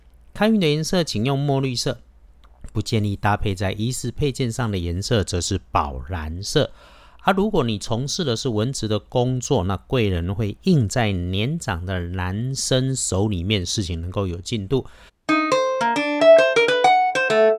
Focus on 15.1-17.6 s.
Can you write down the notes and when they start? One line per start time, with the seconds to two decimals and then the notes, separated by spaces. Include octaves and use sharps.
15.29 D#4
15.52 C5
15.81 A#3
15.96 D4
16.21 E5
16.38 C5
16.56 A#4
16.68 B4
16.84 F#5
17.15 C5
17.30 A3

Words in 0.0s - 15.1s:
开运的颜色，请用墨绿色。不建议搭配在仪式配件上的颜色，则是宝蓝色。而如果你从事的是文职的工作，那贵人会印在年长的男生手里面，事情能够有进度。